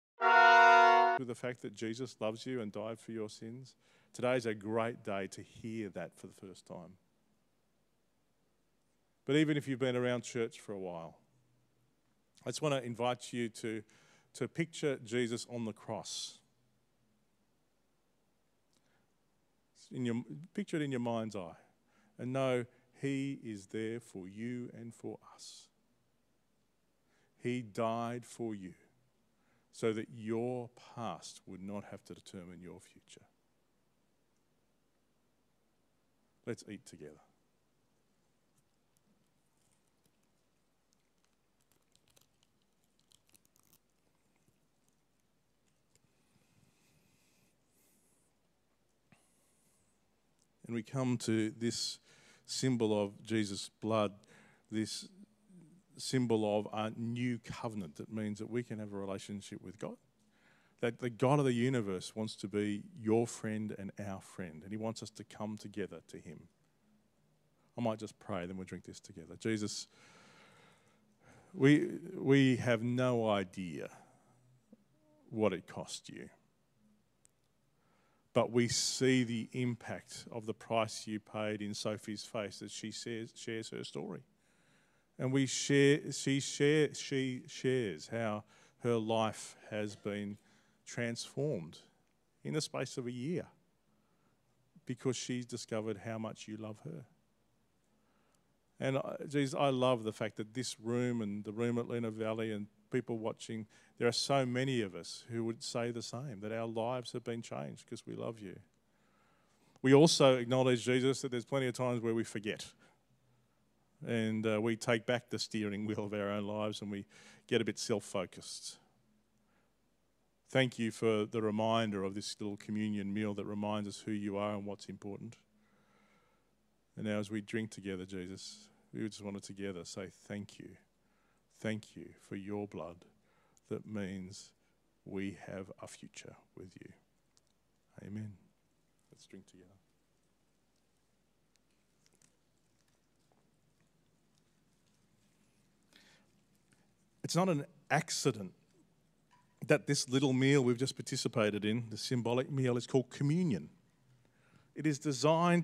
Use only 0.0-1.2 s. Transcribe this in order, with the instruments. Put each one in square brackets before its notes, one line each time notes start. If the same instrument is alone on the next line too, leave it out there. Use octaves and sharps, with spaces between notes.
[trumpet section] B3 F#4 A#4 F5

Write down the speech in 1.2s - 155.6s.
with the fact that Jesus loves you and died for your sins, today is a great day to hear that for the first time. But even if you've been around church for a while, I just want to invite you to, to picture Jesus on the cross in your, picture it in your mind's eye and know He is there for you and for us. He died for you so that your past would not have to determine your future. Let's eat together. and we come to this symbol of Jesus' blood, this symbol of a new covenant that means that we can have a relationship with God. That the God of the universe wants to be your friend and our friend, and He wants us to come together to Him. I might just pray, then we'll drink this together. Jesus, We, we have no idea what it cost you. But we see the impact of the price you paid in Sophie's face as she shares, shares her story. And we share, she, share, she shares how her life has been transformed in the space of a year because she's discovered how much you love her. And uh, geez, I love the fact that this room and the room at Lenah Valley and people watching, there are so many of us who would say the same that our lives have been changed because we love you. We also acknowledge, Jesus, that there's plenty of times where we forget and uh, we take back the steering wheel of our own lives and we get a bit self focused. Thank you for the reminder of this little communion meal that reminds us who you are and what's important. And now, as we drink together, Jesus, we just want to together say thank you. Thank you for your blood that means we have a future with you. Amen. Let's drink together. It's not an accident that this little meal we've just participated in, the symbolic meal, is called communion. It is designed